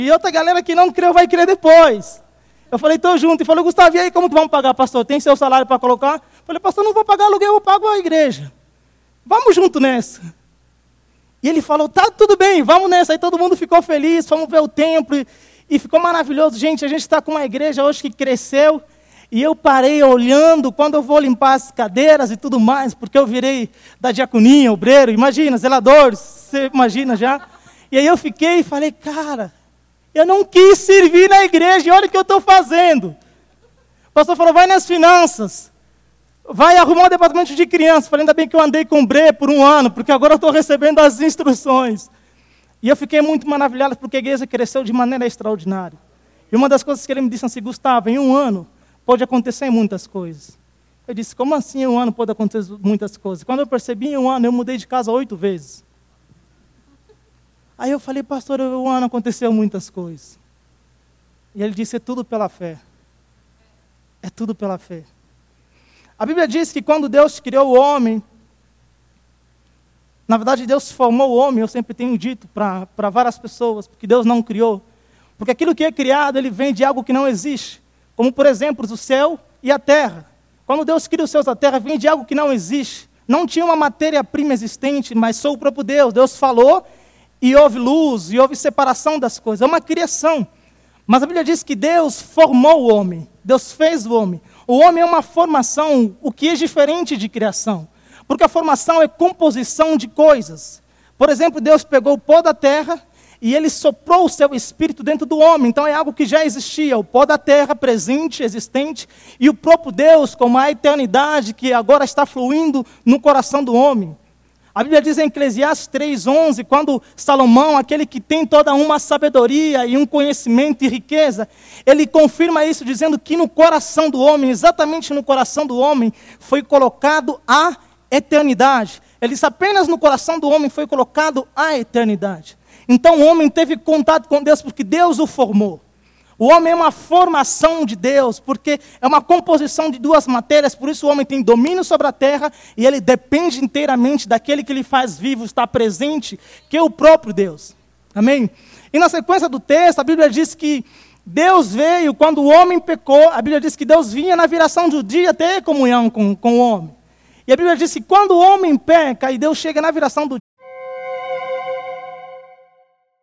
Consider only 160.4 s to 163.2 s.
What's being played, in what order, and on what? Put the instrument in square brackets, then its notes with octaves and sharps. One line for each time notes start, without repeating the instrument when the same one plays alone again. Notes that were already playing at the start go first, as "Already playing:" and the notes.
[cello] C5 F#5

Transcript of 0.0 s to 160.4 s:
E outra galera que não creu vai crer depois. Eu falei: estou junto. E falou: Gustavo, e aí como que vamos pagar, pastor? Tem seu salário para colocar? Eu falei: pastor, não vou pagar aluguel, eu pago a igreja. Vamos junto nessa. E ele falou: tá tudo bem, vamos nessa. Aí todo mundo ficou feliz, fomos ver o templo. E, e ficou maravilhoso. Gente, a gente está com uma igreja hoje que cresceu. E eu parei olhando quando eu vou limpar as cadeiras e tudo mais, porque eu virei da diaconia, obreiro, imagina, zelador, você imagina já. E aí eu fiquei e falei, cara, eu não quis servir na igreja, olha o que eu estou fazendo. O pastor falou, vai nas finanças. Vai arrumar um departamento de crianças. Falei, ainda bem que eu andei com o Bre por um ano, porque agora eu estou recebendo as instruções. E eu fiquei muito maravilhado, porque a igreja cresceu de maneira extraordinária. E uma das coisas que ele me disse assim, Gustavo, em um ano pode acontecer muitas coisas. Eu disse, como assim em um ano pode acontecer muitas coisas? Quando eu percebi em um ano, eu mudei de casa oito vezes. Aí eu falei, pastor, um ano aconteceu muitas coisas. E ele disse, é tudo pela fé. É tudo pela fé. A Bíblia diz que quando Deus criou o homem, na verdade Deus formou o homem, eu sempre tenho dito para várias pessoas, porque Deus não criou. Porque aquilo que é criado, ele vem de algo que não existe. Como, por exemplo, o céu e a terra. Quando Deus cria os céus e a terra, vem de algo que não existe. Não tinha uma matéria-prima existente, mas sou o próprio Deus. Deus falou e houve luz, e houve separação das coisas. É uma criação. Mas a Bíblia diz que Deus formou o homem. Deus fez o homem. O homem é uma formação, o que é diferente de criação. Porque a formação é composição de coisas. Por exemplo, Deus pegou o pó da terra e ele soprou o seu espírito dentro do homem. Então é algo que já existia, o pó da terra presente, existente, e o próprio Deus, como a eternidade que agora está fluindo no coração do homem. A Bíblia diz em Eclesiastes 3:11, quando Salomão, aquele que tem toda uma sabedoria e um conhecimento e riqueza, ele confirma isso dizendo que no coração do homem, exatamente no coração do homem, foi colocado a eternidade. Ele diz apenas no coração do homem foi colocado a eternidade. Então o homem teve contato com Deus porque Deus o formou. O homem é uma formação de Deus, porque é uma composição de duas matérias, por isso o homem tem domínio sobre a terra e ele depende inteiramente daquele que lhe faz vivo, estar presente, que é o próprio Deus. Amém? E na sequência do texto, a Bíblia diz que Deus veio, quando o homem pecou, a Bíblia diz que Deus vinha na viração do dia ter comunhão com, com o homem. E a Bíblia diz que quando o homem peca e Deus chega na viração do